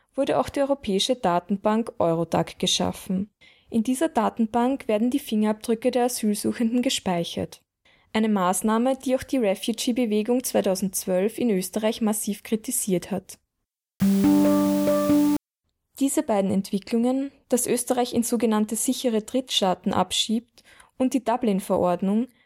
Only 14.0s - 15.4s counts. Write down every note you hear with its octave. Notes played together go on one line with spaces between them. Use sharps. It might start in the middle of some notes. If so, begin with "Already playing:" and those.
G3
D4
D5
G3
D5
D4